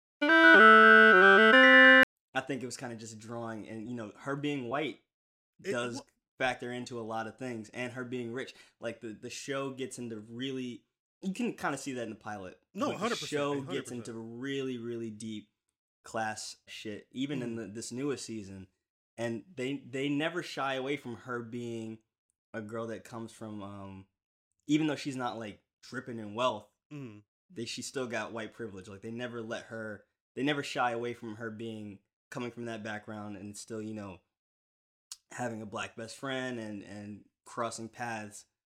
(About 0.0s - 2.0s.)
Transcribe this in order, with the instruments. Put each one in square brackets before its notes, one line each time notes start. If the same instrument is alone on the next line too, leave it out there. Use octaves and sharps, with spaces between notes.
[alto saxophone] D4
[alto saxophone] E4 [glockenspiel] G6
[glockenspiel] F#6
[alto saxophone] G3
[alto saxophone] A3 [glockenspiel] E6
[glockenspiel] G6
F#6
[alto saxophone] F#3
[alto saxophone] G3 [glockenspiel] G6
[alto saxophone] A3
[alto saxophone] C4 [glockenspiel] A6
[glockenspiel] B6
A6
G6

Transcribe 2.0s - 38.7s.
I think it was kind of just drawing, and you know, her being white It- does well- factor into a lot of things, and her being rich. Like the the show gets into really, you can kind of see that in the pilot. No, 100%, show gets 100%. into really really deep class shit, even in Mhm. the, this newest season, and they they never shy away from her being a girl that comes from, um, even though she's not like dripping in wealth Mhm. They she still got white privilege. Like they never let her they never shy away from her being coming from that background and still, you know, having a black best friend and and crossing paths